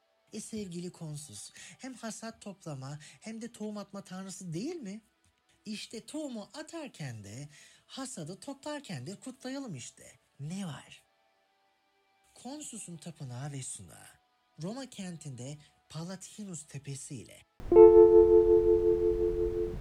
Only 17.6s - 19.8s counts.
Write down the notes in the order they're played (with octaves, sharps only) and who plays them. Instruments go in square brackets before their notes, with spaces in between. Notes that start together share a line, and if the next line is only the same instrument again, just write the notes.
[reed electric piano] F4 A4